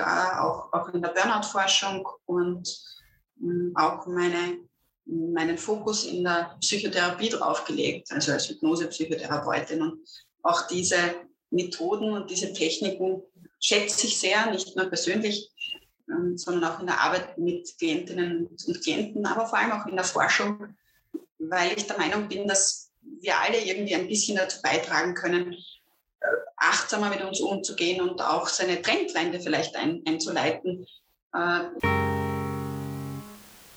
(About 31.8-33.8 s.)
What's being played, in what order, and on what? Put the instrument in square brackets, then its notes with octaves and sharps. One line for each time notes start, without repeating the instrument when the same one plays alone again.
[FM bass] F#2 [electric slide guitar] C#3 G4 [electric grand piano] G#3 C#6 E6 [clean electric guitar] A#4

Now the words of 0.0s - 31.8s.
auch, auch in der Burnout-Forschung und äh, auch meine, meinen Fokus in der Psychotherapie draufgelegt, also als Hypnose-Psychotherapeutin. Und auch diese Methoden und diese Techniken schätze ich sehr, nicht nur persönlich, ähm, sondern auch in der Arbeit mit Klientinnen und Klienten, aber vor allem auch in der Forschung, weil ich der Meinung bin, dass wir alle irgendwie ein bisschen dazu beitragen können, achtsamer mit uns umzugehen und auch seine Trendwende vielleicht ein, einzuleiten äh,